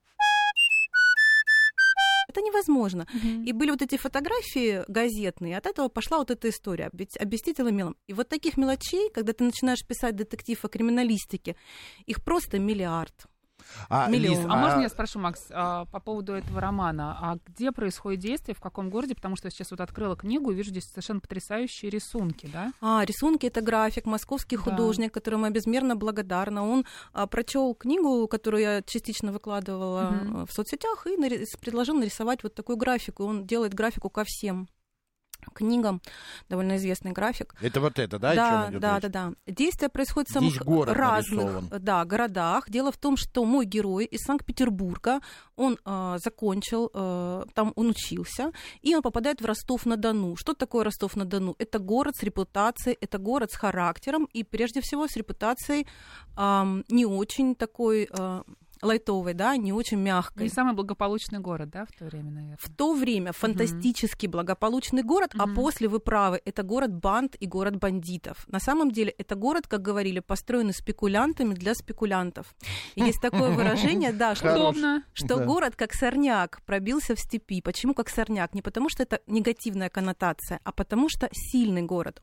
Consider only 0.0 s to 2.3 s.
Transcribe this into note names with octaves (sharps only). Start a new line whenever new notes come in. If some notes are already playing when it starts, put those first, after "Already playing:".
G#5
F7
E7
F#6
A6
A6
G6
G5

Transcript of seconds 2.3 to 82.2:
Это невозможно. И были вот эти фотографии газетные, от этого пошла вот эта история, обвести тело мелом. И вот таких мелочей, когда ты начинаешь писать детектив о криминалистике, их просто миллиард. А, миллион. Лиз, А можно я спрошу, Макс, а, по поводу этого романа? А где происходит действие, в каком городе? Потому что я сейчас вот открыла книгу и вижу здесь совершенно потрясающие рисунки, да? А, рисунки это график, московский Да. художник, которому я безмерно благодарна. Он а, прочел книгу, которую я частично выкладывала а, в соцсетях, и нари- предложил нарисовать вот такую графику. Он делает графику ко всем книгам, довольно известный график. Это вот это, да? да, идёт да, речь? да, да. Действие происходит в Здесь самых город разных нарисован. да, городах. Дело в том, что мой герой из Санкт-Петербурга, он э, закончил, э, там он учился, и он попадает в Ростов-на-Дону. Что такое Ростов-на-Дону? Это город с репутацией, это город с характером, и прежде всего с репутацией ам, не очень такой э, лайтовой, да, не очень мягкой. Не самый благополучный город, да, в то время, наверное? В то время фантастически благополучный город, а Мгм. после вы правы, это город банд и город бандитов. На самом деле это город, как говорили, построенный спекулянтами для спекулянтов. И есть такое выражение, да, что Удобно. что Да. город как сорняк пробился в степи. Почему как сорняк? Не потому что это негативная коннотация, а потому что сильный город.